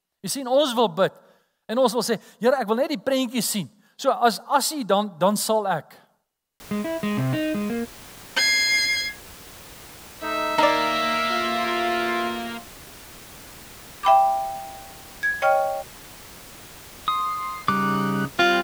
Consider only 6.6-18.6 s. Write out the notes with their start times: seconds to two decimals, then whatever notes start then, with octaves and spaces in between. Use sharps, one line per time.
6.71 G#3
6.84 E4
7.03 G#3
7.17 C3
7.33 D#4
7.54 G#3
7.70 A#3
8.37 G#6 C7
10.22 A3 D#4 E5
10.58 D#3 A#3 D#4 D5
11.31 A1 F4
14.03 E5 G5 B5 D6
15.23 G#6
15.42 C#5 D#5 G5 C#6 F6
17.08 C6 D#6
17.68 C#3 G3 D#4 D6 F#6
18.39 G3 C4 F4